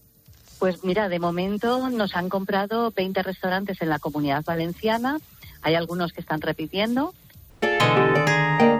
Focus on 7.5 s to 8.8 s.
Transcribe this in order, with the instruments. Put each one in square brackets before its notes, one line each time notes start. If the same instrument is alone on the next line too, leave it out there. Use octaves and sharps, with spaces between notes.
[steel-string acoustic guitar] F4 G#4 D5 [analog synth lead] A4
[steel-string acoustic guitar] B2 E3 [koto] D3 G#3 D#5
[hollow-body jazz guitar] B3 G4
[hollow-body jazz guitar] D#3 [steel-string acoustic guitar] D5
[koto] G#4 [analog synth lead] A#5
[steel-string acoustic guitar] A#3 [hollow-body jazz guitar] D5 D#5 G5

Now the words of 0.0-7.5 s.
Pues mira, de momento nos han comprado 20 restaurantes en la comunidad valenciana hay algunos que están repitiendo.